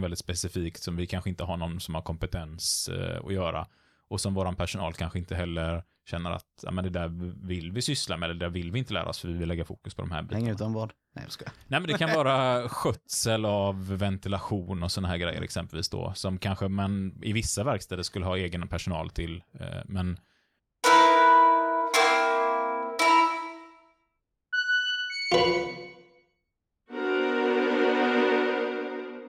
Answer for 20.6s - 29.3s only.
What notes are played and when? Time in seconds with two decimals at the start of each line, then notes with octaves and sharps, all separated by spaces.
20.84 D#4 E4 A#4 B4
21.94 A#3 C4 E4 C6
22.99 E4 A#5
24.53 F#6
25.10 C#7
25.32 F4 B4
26.92 B3 D4 F#4 A#4 C5